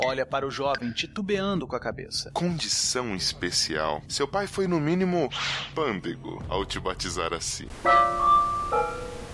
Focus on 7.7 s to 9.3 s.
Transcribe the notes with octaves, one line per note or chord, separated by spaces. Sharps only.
F4 C#5 D5 F5 D6 E6
C#6 D6
A#4 B4 E5 G#5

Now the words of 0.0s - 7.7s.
Olha para o jovem titubeando com a cabeça. Condição especial. Seu pai foi, no mínimo, pândego ao te batizar assim.